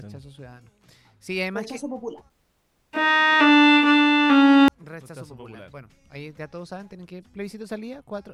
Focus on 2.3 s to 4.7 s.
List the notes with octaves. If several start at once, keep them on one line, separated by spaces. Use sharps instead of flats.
D#4
D4
D4
C#4